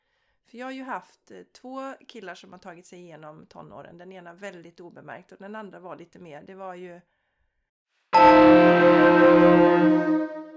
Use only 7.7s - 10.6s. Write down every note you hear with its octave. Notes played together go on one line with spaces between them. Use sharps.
F3 D#4 C5 E5 A5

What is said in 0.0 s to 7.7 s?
För jag har ju haft eh, två killar som har tagit sig igenom tonåren. Den ena väldigt obemärkt och den andra var lite mer, det var ju